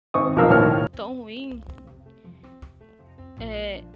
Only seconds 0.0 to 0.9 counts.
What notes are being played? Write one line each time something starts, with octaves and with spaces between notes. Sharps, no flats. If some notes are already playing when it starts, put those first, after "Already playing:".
G#1 C4 C#6 D#6
B1 F3 D4 A#4 F5 E6
A#1 D#2 A2 C5 C#5 F6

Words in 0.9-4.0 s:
tão ruim, é,